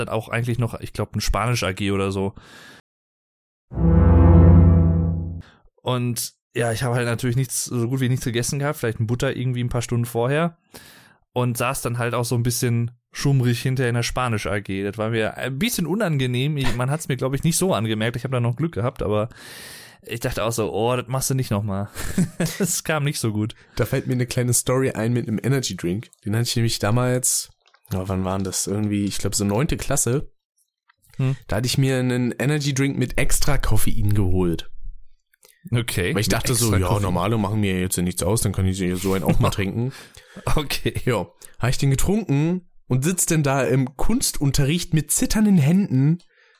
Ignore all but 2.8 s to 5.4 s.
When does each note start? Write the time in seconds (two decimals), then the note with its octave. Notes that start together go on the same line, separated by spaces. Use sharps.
3.74 C2 F2 E3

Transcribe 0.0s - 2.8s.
dann auch eigentlich noch, ich glaube, ein Spanisch AG oder so.